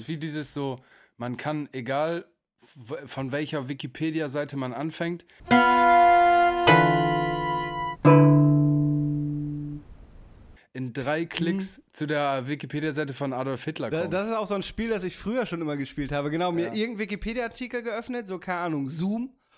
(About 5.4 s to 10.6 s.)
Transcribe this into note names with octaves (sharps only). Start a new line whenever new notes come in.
B3 F4 F5
D3 E3 B4 B5
D3 E4 B4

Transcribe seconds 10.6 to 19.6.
in drei Klicks zu der Wikipedia-Seite von Adolf Hitler Mhm. Kommen. das ist auch so ein Spiel, das ich früher schon immer gespielt habe. Genau, mir Ja. irgendeinen Wikipedia-Artikel geöffnet, so keine Ahnung, Zoom.